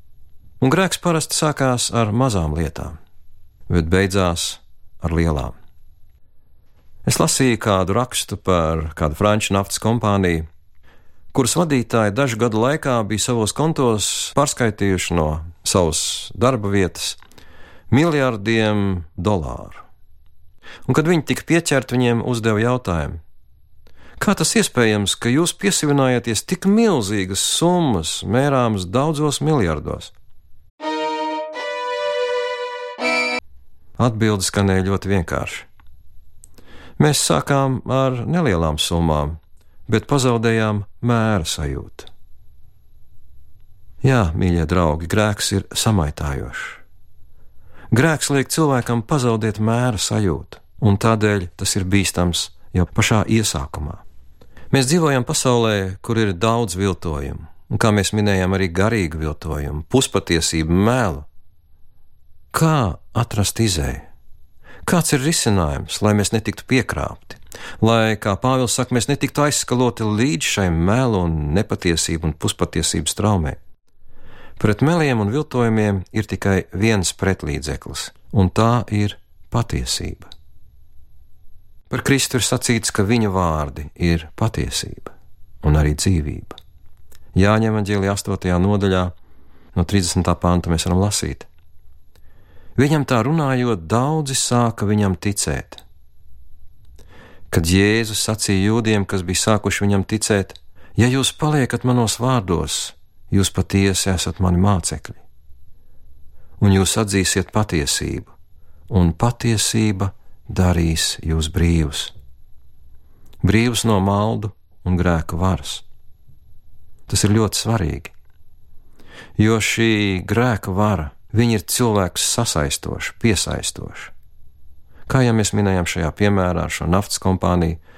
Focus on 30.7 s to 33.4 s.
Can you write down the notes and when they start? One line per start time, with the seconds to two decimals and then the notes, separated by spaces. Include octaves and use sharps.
30.81 D#4 A#4 D#5
31.55 B4 D5
33.01 B3 D#4 E5 E6 C#7 D7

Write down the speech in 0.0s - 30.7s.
Un grēks parasti sākās ar mazām lietām, bet beidzās ar lielām. Es lasīju kādu rakstu par kādu franču naftas kompāniju, kuras vadītāji dažu gadu laikā bija savos kontos pārskaitījuši no savas darba vietas miljardiem dolāru. Un, kad viņi tika pieķerti, viņiem uzdeva jautājumu: Kā tas iespējams, ka jūs piesavinājaties tik milzīgas summas, mērāmas daudzos miljardos?